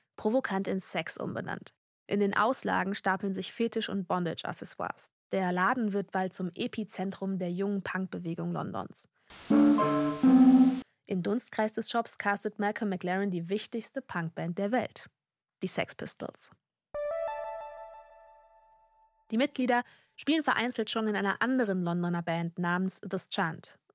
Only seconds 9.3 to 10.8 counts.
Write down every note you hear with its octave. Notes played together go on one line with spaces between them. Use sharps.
A3 D4 A4 C#5 F5
D3 A4 C5 D#5 C6
F#3 B3 C4